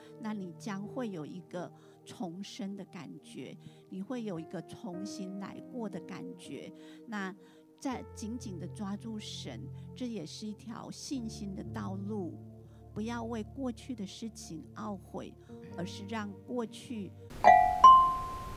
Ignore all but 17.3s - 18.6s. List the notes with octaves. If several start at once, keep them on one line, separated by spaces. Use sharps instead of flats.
F5 F#5 G#5
C6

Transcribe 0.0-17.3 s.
那你将会有一个重生的感觉，你会有一个重新来过的感觉。那再紧紧的抓住神，这也是一条信心的道路。不要为过去的事情懊悔，而是让过去